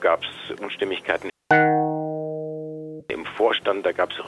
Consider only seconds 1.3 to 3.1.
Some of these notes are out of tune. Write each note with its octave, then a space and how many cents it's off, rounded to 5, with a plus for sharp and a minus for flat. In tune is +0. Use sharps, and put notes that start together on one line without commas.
D#3 +0 F#5 +0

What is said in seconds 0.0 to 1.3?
gab es Unstimmigkeiten